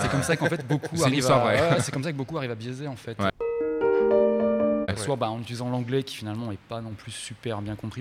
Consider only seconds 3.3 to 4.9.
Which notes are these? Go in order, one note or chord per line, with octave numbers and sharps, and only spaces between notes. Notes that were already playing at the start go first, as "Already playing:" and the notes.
A#4
D#4
G4 A#4
A3
D5
A3
A3 D5
D4 D5